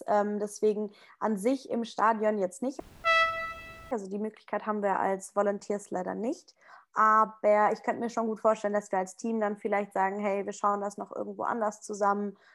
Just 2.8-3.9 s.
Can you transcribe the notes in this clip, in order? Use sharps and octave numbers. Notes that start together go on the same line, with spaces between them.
E5